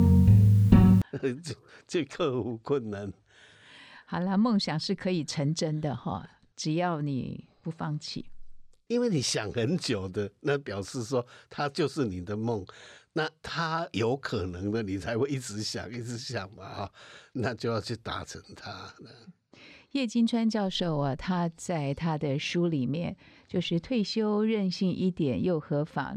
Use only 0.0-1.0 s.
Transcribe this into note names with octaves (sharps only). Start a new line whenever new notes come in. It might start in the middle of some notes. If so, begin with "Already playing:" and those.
Already playing: F2 C#3 F#3 A#3
G#2
G#2 F#3 A#3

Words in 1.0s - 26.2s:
去去克服困难。好啦，梦想是可以成真的哈，只要你不放弃。因为你想很久的，那表示说它就是你的梦，那它有可能的，你才会一直想，一直想嘛啊，那就要去达成它。叶金川教授啊，他在他的书里面就是退休任性一点又何妨？